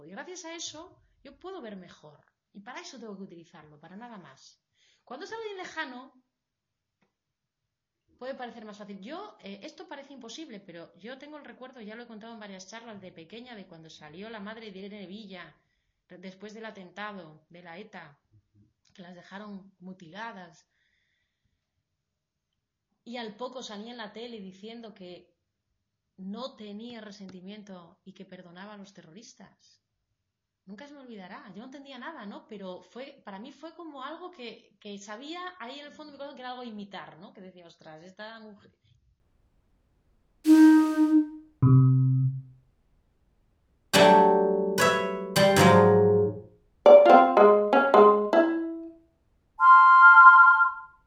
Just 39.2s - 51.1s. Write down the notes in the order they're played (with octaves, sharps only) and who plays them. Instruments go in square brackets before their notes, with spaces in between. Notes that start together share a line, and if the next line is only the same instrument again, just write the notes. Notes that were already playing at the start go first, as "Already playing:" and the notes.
[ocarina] D#4
[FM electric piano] C3
[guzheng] F#3 G3 A3 D4 G4
B4 C#5 E5
G3 C6
G#2 F3 F#3 G#3
[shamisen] D5
C4 F4
G#3
C#4
G#3
E4
[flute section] A5 C6 F6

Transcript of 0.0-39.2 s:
Y gracias a eso yo puedo ver mejor. Y para eso tengo que utilizarlo, para nada más. Cuando es alguien lejano, puede parecer más fácil. Yo, eh, esto parece imposible, pero yo tengo el recuerdo, ya lo he contado en varias charlas de pequeña, de cuando salió la madre de Irene Villa, después del atentado de la ETA, que las dejaron mutiladas. Y al poco salía en la tele diciendo que no tenía resentimiento y que perdonaba a los terroristas. Nunca se me olvidará. Yo no entendía nada, ¿no? Pero fue, para mí fue como algo que, sabía ahí en el fondo de mi que era algo imitar, ¿no? Que decía, ostras, esta mujer.